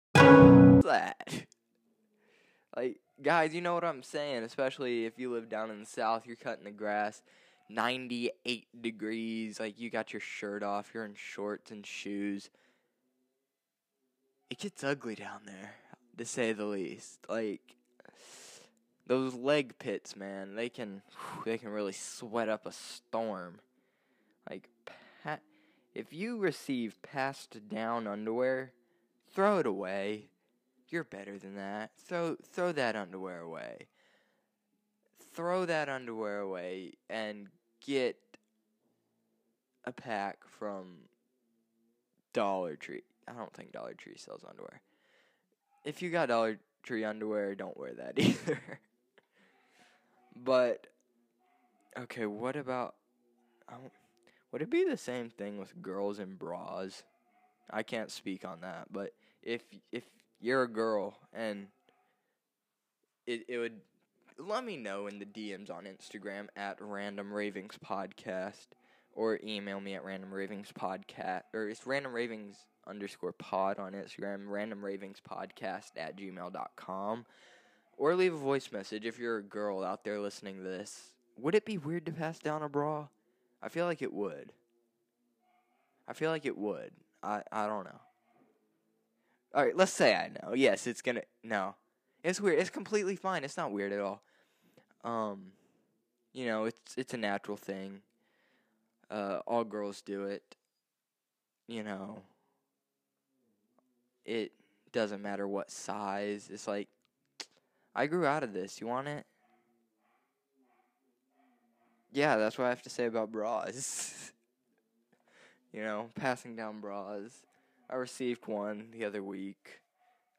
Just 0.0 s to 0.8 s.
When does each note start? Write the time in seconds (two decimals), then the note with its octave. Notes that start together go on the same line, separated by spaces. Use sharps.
0.15 D#3 C#4 B4 G#5
0.39 F#1 B1 F#2